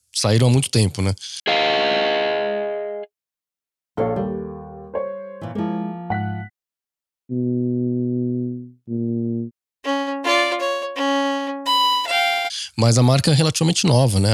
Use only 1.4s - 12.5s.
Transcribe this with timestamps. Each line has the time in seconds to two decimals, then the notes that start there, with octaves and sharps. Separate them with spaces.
1.47 G#4 D#5 F5
3.97 A#1 A4 A#4 C#5 F5
4.16 D#2 G3
4.94 C5 C#5
5.41 A#2 E3
5.55 F3 G#3 A#3 E4
6.10 G#2 F#5 F#6 B6
7.31 B2
8.89 A#2
9.84 C#4
10.24 F4 D5
10.60 C#5
10.96 C#4
11.66 B5
12.07 F5 G5